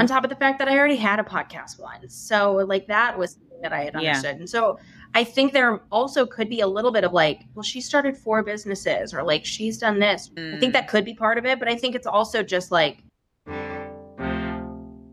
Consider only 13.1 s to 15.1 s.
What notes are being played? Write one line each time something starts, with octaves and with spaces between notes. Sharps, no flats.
F2 D3 G3
D2 C3 F3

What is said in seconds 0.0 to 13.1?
on top of the fact that I already had a podcast once. So, like, that was that I had understood. Yeah. And so, I think there also could be a little bit of like, well, she started four businesses or like she's done this. Mm. I think that could be part of it, but I think it's also just like